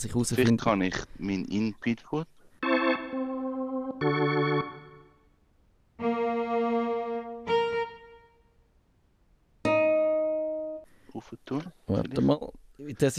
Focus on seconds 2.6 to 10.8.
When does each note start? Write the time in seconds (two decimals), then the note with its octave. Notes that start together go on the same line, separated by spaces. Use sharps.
2.63 C4 E4 C5 A5 C#6
3.13 C4
4.01 D3 F#4 A4 C#6
6.01 A#3
7.45 A#4
9.65 D#4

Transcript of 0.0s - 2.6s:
ich Vielleicht herausfinde. kann ich meinen Input